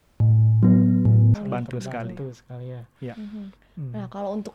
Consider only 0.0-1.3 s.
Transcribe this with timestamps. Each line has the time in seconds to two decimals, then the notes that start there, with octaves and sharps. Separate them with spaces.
0.20 A2
0.63 F#3 B3
1.05 A2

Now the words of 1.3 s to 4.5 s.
sekali. bantu sekali. Terbantu sekali ya. Mhm. Hmm. Nah, kalau untuk